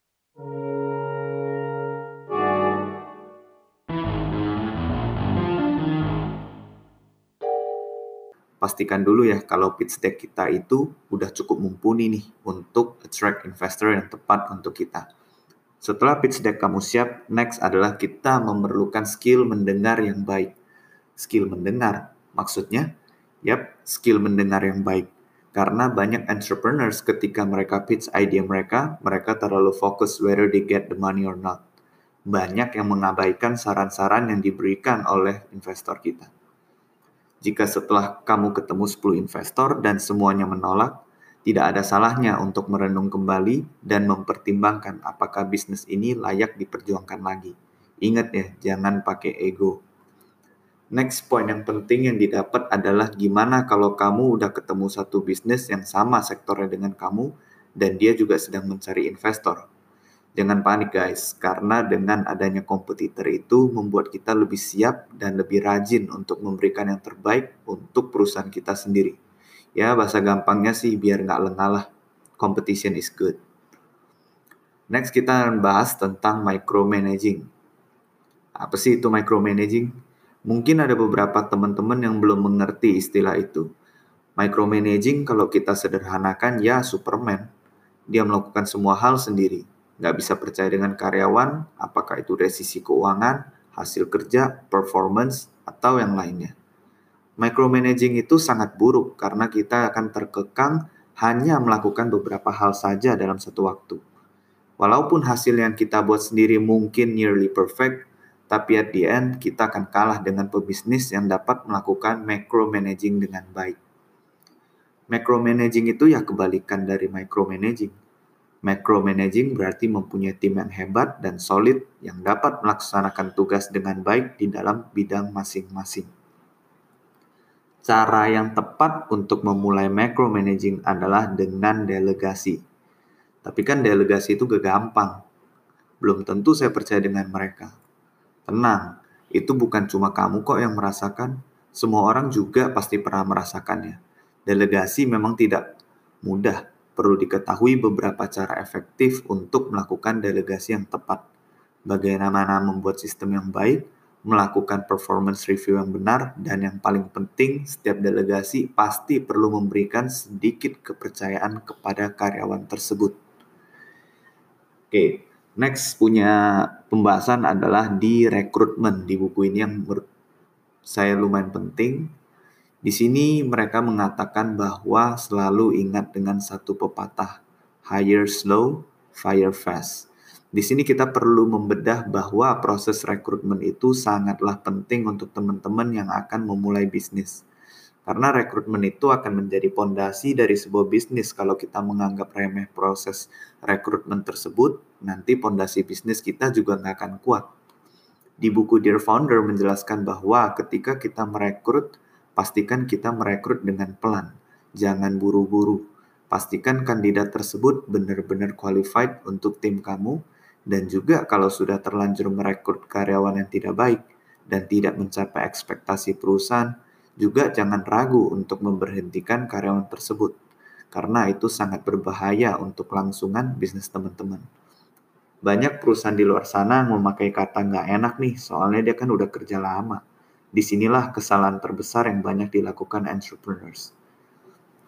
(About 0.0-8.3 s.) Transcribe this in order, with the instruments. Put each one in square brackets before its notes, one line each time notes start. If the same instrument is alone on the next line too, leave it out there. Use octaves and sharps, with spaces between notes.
[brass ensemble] C#3 A#4
[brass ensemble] G2 D#3 A3 [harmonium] F#4 G#4 D5
[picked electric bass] E3
G#1
G#2
A2
E2
A#1
G1
F3
D4
D#3
G#1
[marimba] G#4 A#4 D5 F#5 G5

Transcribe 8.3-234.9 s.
Pastikan dulu ya kalau pitch deck kita itu udah cukup mumpuni nih untuk attract investor yang tepat untuk kita. Setelah pitch deck kamu siap, next adalah kita memerlukan skill mendengar yang baik. Skill mendengar, maksudnya, yap, skill mendengar yang baik. Karena banyak entrepreneurs ketika mereka pitch idea mereka, mereka terlalu fokus whether they get the money or not. Banyak yang mengabaikan saran-saran yang diberikan oleh investor kita. Jika setelah kamu ketemu 10 investor dan semuanya menolak, tidak ada salahnya untuk merenung kembali dan mempertimbangkan apakah bisnis ini layak diperjuangkan lagi. Ingat ya, jangan pakai ego. Next point yang penting yang didapat adalah gimana kalau kamu udah ketemu satu bisnis yang sama sektornya dengan kamu dan dia juga sedang mencari investor. Jangan panik guys, karena dengan adanya kompetitor itu membuat kita lebih siap dan lebih rajin untuk memberikan yang terbaik untuk perusahaan kita sendiri. Ya bahasa gampangnya sih biar nggak lengah lah. Competition is good. Next kita akan bahas tentang micromanaging. Apa sih itu micromanaging? Mungkin ada beberapa teman-teman yang belum mengerti istilah itu. Micromanaging kalau kita sederhanakan ya Superman. Dia melakukan semua hal sendiri. Nggak bisa percaya dengan karyawan, apakah itu dari sisi keuangan, hasil kerja, performance, atau yang lainnya. Micromanaging itu sangat buruk karena kita akan terkekang hanya melakukan beberapa hal saja dalam satu waktu. Walaupun hasil yang kita buat sendiri mungkin nearly perfect, tapi at the end kita akan kalah dengan pebisnis yang dapat melakukan micromanaging dengan baik. Micromanaging itu ya kebalikan dari micromanaging. Micromanaging berarti mempunyai tim yang hebat dan solid yang dapat melaksanakan tugas dengan baik di dalam bidang masing-masing. cara yang tepat untuk memulai micromanaging adalah dengan delegasi. Tapi kan delegasi itu gak gampang. Belum tentu saya percaya dengan mereka. Tenang, itu bukan cuma kamu kok yang merasakan. Semua orang juga pasti pernah merasakannya. Delegasi memang tidak mudah. Perlu diketahui beberapa cara efektif untuk melakukan delegasi yang tepat. Bagaimana membuat sistem yang baik, melakukan performance review yang benar, dan yang paling penting, setiap delegasi pasti perlu memberikan sedikit kepercayaan kepada karyawan tersebut. Oke, next punya pembahasan adalah di rekrutmen di buku ini yang menurut saya lumayan penting. Di sini mereka mengatakan bahwa selalu ingat dengan satu pepatah, hire slow, fire fast. Di sini kita perlu membedah bahwa proses rekrutmen itu sangatlah penting untuk teman-teman yang akan memulai bisnis. Karena rekrutmen itu akan menjadi pondasi dari sebuah bisnis. Kalau kita menganggap remeh proses rekrutmen tersebut, nanti pondasi bisnis kita juga nggak akan kuat. Di buku Dear Founder menjelaskan bahwa ketika kita merekrut, pastikan kita merekrut dengan pelan. Jangan buru-buru. Pastikan kandidat tersebut benar-benar qualified untuk tim kamu dan juga kalau sudah terlanjur merekrut karyawan yang tidak baik dan tidak mencapai ekspektasi perusahaan, juga jangan ragu untuk memberhentikan karyawan tersebut, karena itu sangat berbahaya untuk langsungan bisnis teman-teman. Banyak perusahaan di luar sana memakai kata nggak enak nih, soalnya dia kan udah kerja lama. Di sinilah kesalahan terbesar yang banyak dilakukan entrepreneurs.